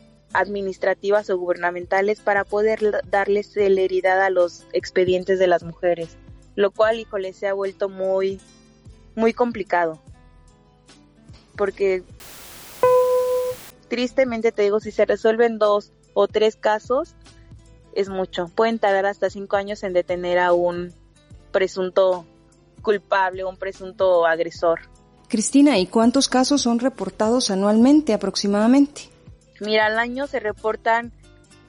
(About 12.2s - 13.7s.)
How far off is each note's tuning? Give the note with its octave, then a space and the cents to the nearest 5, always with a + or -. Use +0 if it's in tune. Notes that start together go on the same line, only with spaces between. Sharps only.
B4 +30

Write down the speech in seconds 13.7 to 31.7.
tristemente te digo, si se resuelven dos o tres casos, es mucho. Pueden tardar hasta cinco años en detener a un presunto culpable o un presunto agresor. Cristina, ¿y cuántos casos son reportados anualmente aproximadamente? Mira, al año se reportan